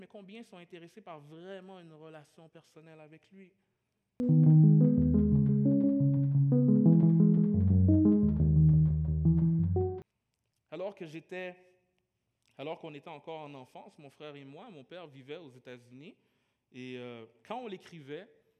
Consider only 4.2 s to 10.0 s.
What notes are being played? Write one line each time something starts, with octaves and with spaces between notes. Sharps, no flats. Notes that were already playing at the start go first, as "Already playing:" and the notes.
Already playing: B3
D#3
D#3
G#3
B3
D#2
G#3
C#3
G#3
C#4
C#4
C#3
C#3
C#3
B3
G#3
E3
E3
G#3
G#3
F#2
F#2
D#4
G#3
D#2
D#2
D#3
D#2
D#2
D#2
E3
E3
F#2
F#4